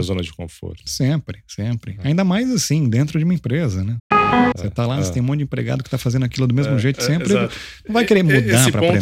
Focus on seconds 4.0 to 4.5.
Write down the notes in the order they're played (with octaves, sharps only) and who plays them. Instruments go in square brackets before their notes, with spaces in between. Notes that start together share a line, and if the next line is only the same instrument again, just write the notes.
[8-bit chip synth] G#1 G#2 [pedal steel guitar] G#4
[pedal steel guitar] B3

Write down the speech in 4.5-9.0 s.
Você tá lá, é. você tem um monte de empregado que tá fazendo aquilo do mesmo jeito É, sempre. exato. Não vai querer mudar Esse ponto, aprender.